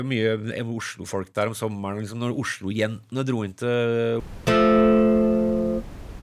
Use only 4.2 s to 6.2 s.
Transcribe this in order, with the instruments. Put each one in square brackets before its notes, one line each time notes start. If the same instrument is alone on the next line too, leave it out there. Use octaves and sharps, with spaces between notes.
[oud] F3 A3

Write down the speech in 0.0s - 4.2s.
jo mye Oslo-folk der om sommeren. Liksom når Oslo-jentene dro inn til